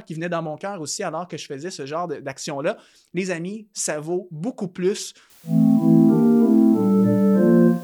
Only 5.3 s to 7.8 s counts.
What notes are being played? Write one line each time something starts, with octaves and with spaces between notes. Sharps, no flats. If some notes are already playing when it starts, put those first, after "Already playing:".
E3 A3 C4
E3 A3 C4 E4
A#3 D4 G4 A#4
A3 C4 E4
A#2 G3 D4 A4
G3 D4 A4 D5
F3 A#3 F4 C5